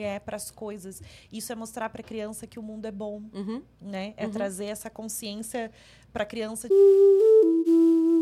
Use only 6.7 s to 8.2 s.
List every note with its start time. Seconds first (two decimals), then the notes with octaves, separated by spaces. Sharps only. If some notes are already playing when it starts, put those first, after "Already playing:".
Already playing: G4
7.20 A4
7.43 E4
7.65 E4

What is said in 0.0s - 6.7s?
é para as coisas. Isso é mostrar para a criança que o mundo é bom, Uhum. né? É trazer essa consciência para a criança